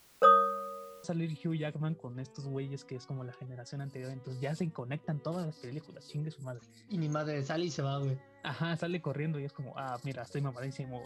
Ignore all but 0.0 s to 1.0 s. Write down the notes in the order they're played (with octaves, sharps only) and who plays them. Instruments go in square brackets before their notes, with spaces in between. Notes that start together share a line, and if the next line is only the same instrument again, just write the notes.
[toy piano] A#4 C#5 D#6